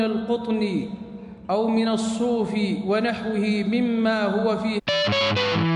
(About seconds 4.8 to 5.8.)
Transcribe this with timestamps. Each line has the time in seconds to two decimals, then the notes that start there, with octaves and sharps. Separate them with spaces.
4.88 E3 D5
5.04 G#2
5.12 C#5
5.21 G#2
5.36 G#2 B4
5.52 E3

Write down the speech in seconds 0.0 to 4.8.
القطن أو من الصوف ونحوه مما هو في